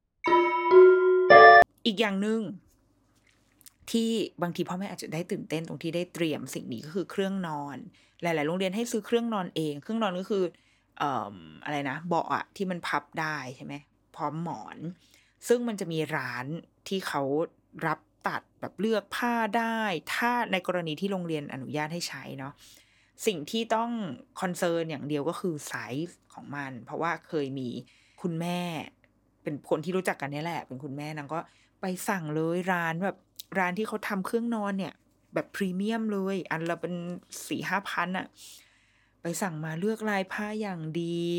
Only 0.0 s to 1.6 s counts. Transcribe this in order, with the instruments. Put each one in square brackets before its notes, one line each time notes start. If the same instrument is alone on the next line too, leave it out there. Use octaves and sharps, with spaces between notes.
[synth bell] F4 B5 C#7
F#4
[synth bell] A4 [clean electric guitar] D5 F5 [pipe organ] D6 A6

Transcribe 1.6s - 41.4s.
อีกอย่างหนึ่งที่บางทีพ่อแม่อาจจะได้ตื่นเต้นตรงที่ได้เตรียมสิ่งนี้ก็คือเครื่องนอนหลาย ๆ โรงเรียนให้ซื้อเครื่องนอนเอง เครื่องนอนก็คืออะไรนะเบาะอะที่มันพับได้ใช่ไหมพร้อมหมอนซึ่งมันจะมีร้านที่เขารับตัดแบบเลือกผ้าได้ถ้าในกรณีที่โรงเรียนอนุญาตให้ใช้เนาะสิ่งที่ต้อง concern อย่างเดียวก็คือไซ ส์ของมัน เพราะว่าเคยมีคุณแม่เป็นคนที่รู้จักกันนี่แหละ เป็นคุณแม่นางก็ไปสั่งเลยร้านแบบร้านที่เขาทำเครื่องนอนเนี่ยแบบพรีเมียมเลย อันละเป็นสี่ห้าพันอะไปสั่งมาเลือกลายผ้าอย่างดี